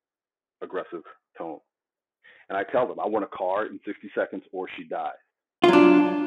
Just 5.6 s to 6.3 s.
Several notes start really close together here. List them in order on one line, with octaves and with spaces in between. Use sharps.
F4 F#3 D4